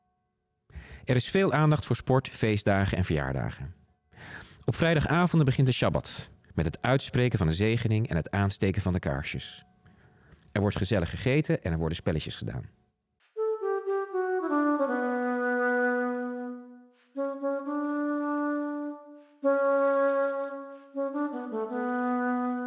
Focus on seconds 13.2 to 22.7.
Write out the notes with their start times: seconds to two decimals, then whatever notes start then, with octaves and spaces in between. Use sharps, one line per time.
13.36 A4
13.61 G4
13.86 G4
14.12 F#4
14.41 E4
14.49 D4
14.78 C#4
14.87 B3
17.15 C#4
17.41 C#4
17.65 D4
19.43 C#4
20.94 C#4
21.13 D4
21.32 B3
21.50 A3
21.69 B3